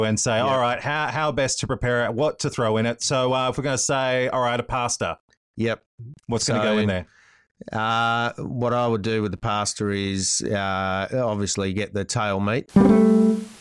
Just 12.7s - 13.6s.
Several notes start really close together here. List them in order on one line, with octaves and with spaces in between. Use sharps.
G3 A#3 C4 A3